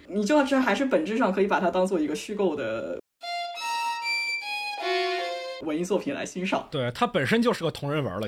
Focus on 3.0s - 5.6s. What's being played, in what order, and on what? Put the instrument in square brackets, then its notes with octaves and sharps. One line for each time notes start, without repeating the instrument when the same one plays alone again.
[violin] F5
A#5 E6
D7
G#5
F4 F#4
C5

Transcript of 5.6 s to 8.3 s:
文艺作品来欣赏，对它本身就是个同人文了。